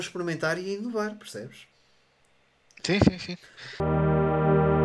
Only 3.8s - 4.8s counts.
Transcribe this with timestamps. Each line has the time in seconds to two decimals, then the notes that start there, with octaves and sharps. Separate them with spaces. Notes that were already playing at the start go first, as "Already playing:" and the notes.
Already playing: D#2 D#3 G3
4.44 D#4